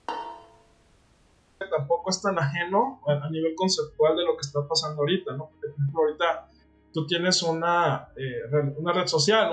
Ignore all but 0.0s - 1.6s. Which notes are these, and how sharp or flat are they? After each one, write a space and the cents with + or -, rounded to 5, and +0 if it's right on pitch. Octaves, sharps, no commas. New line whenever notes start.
E4 +45 A4 +0 A#5 +0